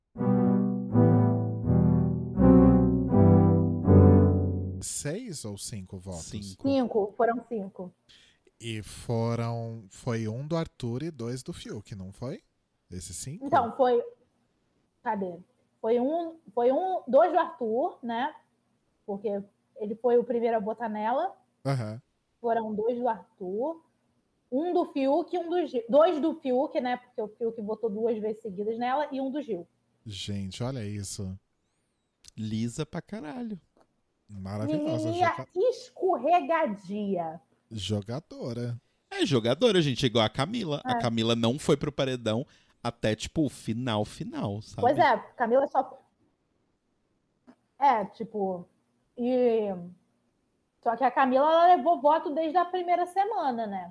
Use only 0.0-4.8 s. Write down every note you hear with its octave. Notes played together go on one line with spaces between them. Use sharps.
B2 G3 B3
A2 E3 G3 B3
E2 B2 G3
C2 B2 F#3 C4
G2 E3 G3 B3
F#2 D3 G3 B3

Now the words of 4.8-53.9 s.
Seis ou cinco votos? Cinco. Cinco, foram cinco. E foram. Foi um do Arthur e dois do Fiuk, não foi? Esses cinco? Então, foi. Cadê? Foi um, foi um, dois do Arthur, né? Porque ele foi o primeiro a votar nela. Aham. Foram dois do Arthur, um do Fiuk e um do Gil. Dois do Fiuk, né? Porque o Fiuk votou duas vezes seguidas nela, e um do Gil. Gente, olha isso. lisa pra caralho. Maravilhosa. Joga- escorregadia. Jogadora. É jogadora, gente, igual a Camila. É. A Camila não foi pro paredão até, tipo, o final, final, sabe? Pois é, Camila só. É, tipo. E. Só que a Camila ela levou voto desde a primeira semana, né?